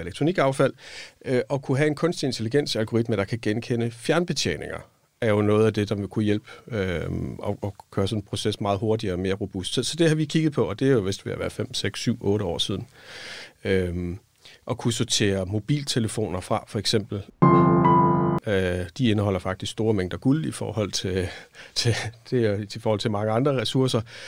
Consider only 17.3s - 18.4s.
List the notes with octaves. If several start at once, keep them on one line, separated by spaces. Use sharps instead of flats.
G1 F2 C3 C6
B5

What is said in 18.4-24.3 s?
Øh, de indeholder faktisk store mængder guld i forhold til, til, til, til, forhold til mange andre ressourcer.